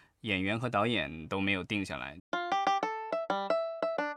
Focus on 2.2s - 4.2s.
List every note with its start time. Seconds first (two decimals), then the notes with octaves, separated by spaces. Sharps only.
2.33 F4
2.52 G4
2.67 G4
2.83 A4
3.12 E5
3.30 G3
3.50 E5
3.82 E5
3.98 D4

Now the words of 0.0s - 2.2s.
演员和导演都没有定下来。